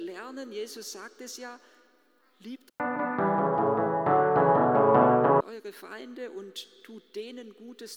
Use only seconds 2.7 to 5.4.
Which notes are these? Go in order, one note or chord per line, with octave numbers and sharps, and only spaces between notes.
B3 D4
B3 D4
E3 G3
C#3 E3
A2 C#3
C#3 E3
D3 F#3
C#3 E3
B2 D3
A2 C#3
B2 D3
C#3 E3